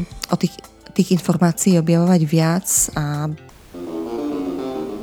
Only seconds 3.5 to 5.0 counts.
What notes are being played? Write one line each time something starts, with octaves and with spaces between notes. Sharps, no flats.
F2
E2
A#2
D3
F#2
F2
C3
D#2
G#2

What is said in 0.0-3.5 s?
o tých, tých informácií objavovať viac a